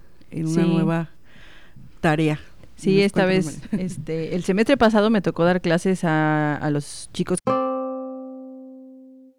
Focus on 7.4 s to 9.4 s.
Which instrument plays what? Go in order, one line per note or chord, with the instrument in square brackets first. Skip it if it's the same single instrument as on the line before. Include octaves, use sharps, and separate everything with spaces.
[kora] C4 D5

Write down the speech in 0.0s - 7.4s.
en una nueva tarea. Sí, esta vez, este, el semestre pasado me tocó dar clases a, a, los chicos